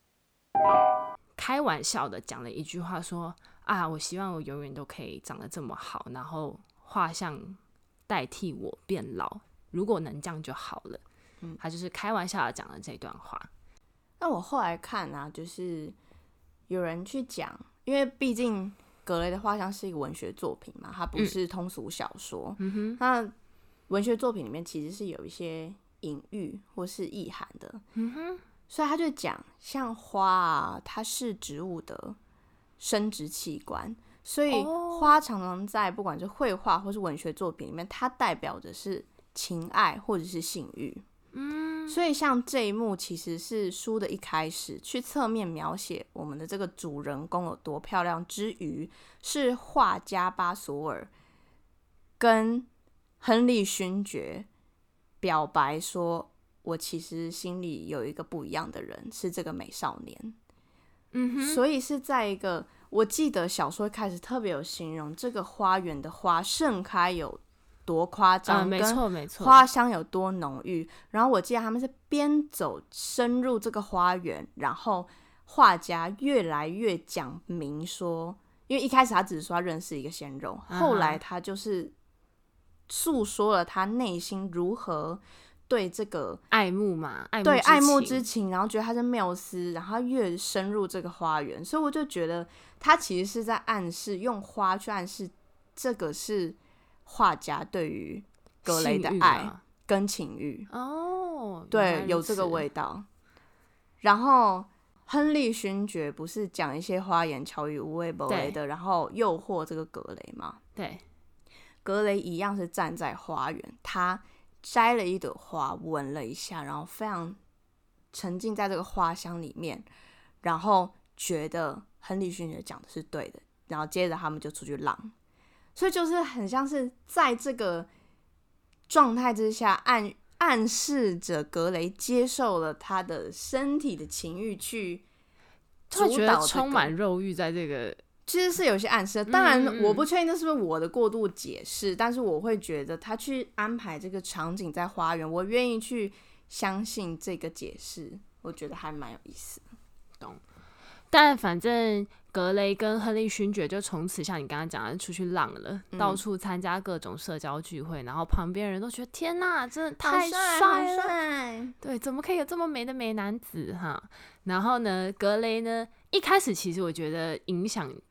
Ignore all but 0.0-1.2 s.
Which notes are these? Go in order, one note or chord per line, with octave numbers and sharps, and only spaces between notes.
D#5 F#5 G5 B5 D6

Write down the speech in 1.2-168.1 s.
开玩笑的讲了一句话，说啊，我希望我永远都可以长得这么好，然后画像代替我变老，如果能这样就好了。嗯，他就是开玩笑的讲了这段话。那我后来看呢、啊，就是有人去讲。因为毕竟格雷的画像是一个文学作品嘛，它不是通俗小说。嗯哼，那文学作品里面其实是有一些隐喻或是意涵的。嗯哼，所以他就讲，像花啊，它是植物的生殖器官，所以花常常在不管是绘画或是文学作品里面，它代表的是情爱或者是性欲。嗯，所以像这一幕其实是书的一开始，去侧面描写我们的这个主人公有多漂亮之余，是画家巴索尔跟亨利勋爵表白说：“我其实心里有一个不一样的人，是这个美少年。”嗯哼，所以是在一个我记得小说开始特别有形容这个花园的花盛开有。多夸张，没错没错，花香有多浓郁。然后我记得他们是边走深入这个花园，然后画家越来越讲明说，因为一开始他只是说他认识一个鲜肉，后来他就是诉说了他内心如何对这个爱慕嘛，爱慕对爱慕之情，然后觉得他是缪斯，然后越深入这个花园，所以我就觉得他其实是在暗示，用花去暗示这个是。画家对于格雷的爱跟情欲哦，对，有这个味道。然后亨利勋爵不是讲一些花言巧语、无微不微的，然后诱惑这个格雷吗？对，格雷一样是站在花园，他摘了一朵花，闻了一下，然后非常沉浸在这个花香里面，然后觉得亨利勋爵讲的是对的，然后接着他们就出去浪。所以就是很像是在这个状态之下暗，暗示着格雷接受了他的身体的情欲，去主导、这个、觉得充满肉欲，在这个其实是有些暗示。当然，我不确定这是不是我的过度解释，但是我会觉得他去安排这个场景在花园，我愿意去相信这个解释，我觉得还蛮有意思。懂。但反正格雷跟亨利勋爵就从此像你刚刚讲的出去浪了，嗯、到处参加各种社交聚会，然后旁边人都觉得天哪，真的太帅了！对，怎么可以有这么美的美男子哈？然后呢，格雷呢，一开始其实我觉得影响，